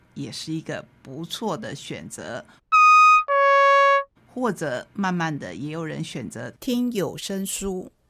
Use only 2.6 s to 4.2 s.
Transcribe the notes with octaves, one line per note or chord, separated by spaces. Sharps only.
D#6
C#5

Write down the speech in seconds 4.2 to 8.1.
或者慢慢的，也有人选择听有声书。